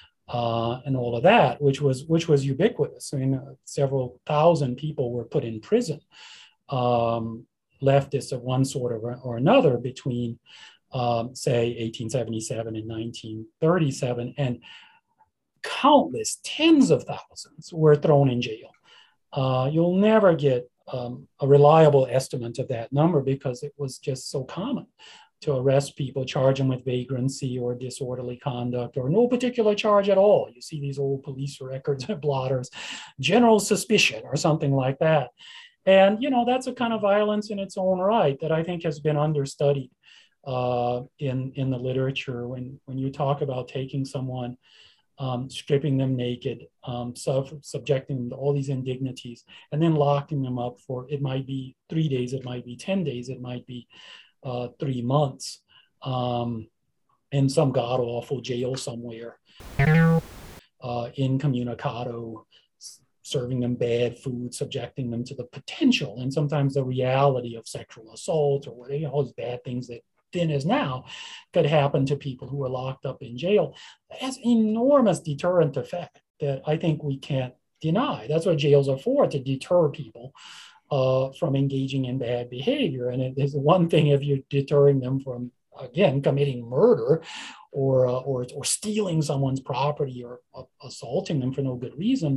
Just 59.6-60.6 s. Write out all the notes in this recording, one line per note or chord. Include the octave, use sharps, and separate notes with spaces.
C#3
D#3
E3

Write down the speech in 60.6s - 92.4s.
uh, incommunicado, serving them bad food, subjecting them to the potential and sometimes the reality of sexual assault or you know, all these bad things that then is now could happen to people who are locked up in jail. Has enormous deterrent effect that I think we can't deny. That's what jails are for, to deter people uh, from engaging in bad behavior. And it is one thing if you're deterring them from, again, committing murder or, uh, or, or stealing someone's property or uh, assaulting them for no good reason.